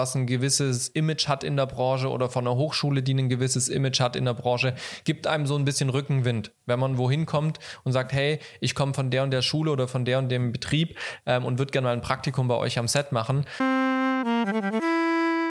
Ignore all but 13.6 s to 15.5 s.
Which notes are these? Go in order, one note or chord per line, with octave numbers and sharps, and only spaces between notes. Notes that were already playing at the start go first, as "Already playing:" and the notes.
Already playing: C4
A#3
G3
A3
G3
A3
E4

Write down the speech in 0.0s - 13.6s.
was ein gewisses Image hat in der Branche oder von einer Hochschule, die ein gewisses Image hat in der Branche, gibt einem so ein bisschen Rückenwind, wenn man wohin kommt und sagt, hey, ich komme von der und der Schule oder von der und dem Betrieb ähm, und würde gerne mal ein Praktikum bei euch am Set machen,